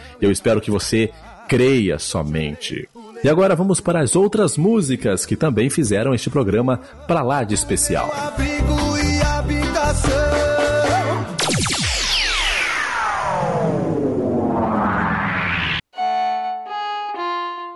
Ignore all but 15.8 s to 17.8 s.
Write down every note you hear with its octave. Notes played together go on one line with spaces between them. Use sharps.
A3 F#5
G#4
F4